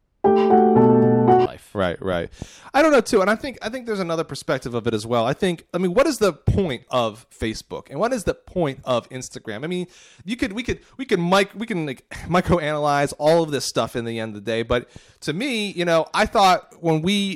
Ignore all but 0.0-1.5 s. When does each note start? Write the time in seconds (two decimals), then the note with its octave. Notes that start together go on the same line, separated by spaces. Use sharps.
0.24 A3 G4 G5
0.50 A3 F#4 F#5
0.75 B2 A4 A5
1.01 B2
1.28 F#4 F#5